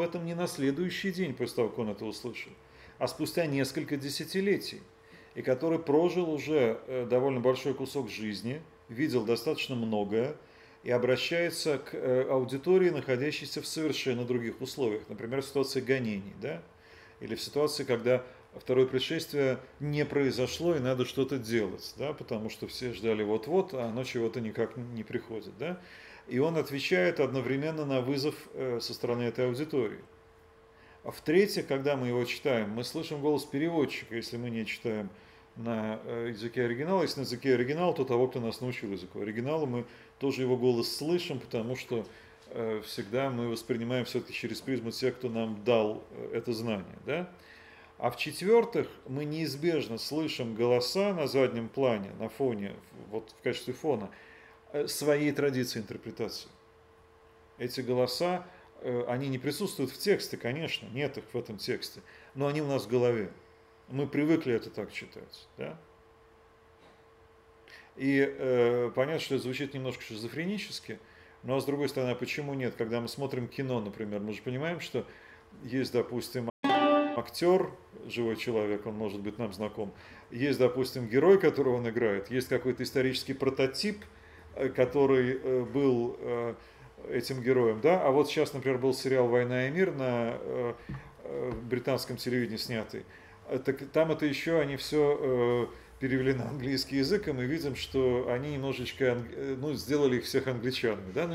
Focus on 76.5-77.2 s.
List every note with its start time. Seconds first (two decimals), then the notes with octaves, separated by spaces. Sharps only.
76.64 C#4
76.69 G4
76.74 D4